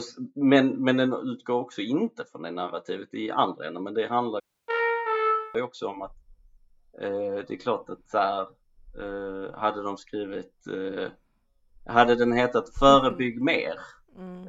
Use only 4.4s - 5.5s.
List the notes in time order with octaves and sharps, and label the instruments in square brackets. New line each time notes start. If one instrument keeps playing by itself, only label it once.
[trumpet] A#4
A4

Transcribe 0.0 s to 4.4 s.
Men, men den utgår också inte från det narrativet i andra änden, men det handlar